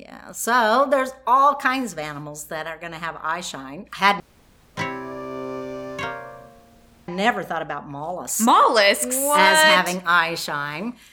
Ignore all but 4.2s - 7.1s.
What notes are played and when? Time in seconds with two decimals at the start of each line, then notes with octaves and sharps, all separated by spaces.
4.77 C3 C4 E4 C#5 D5
5.99 A#3 C5 C#5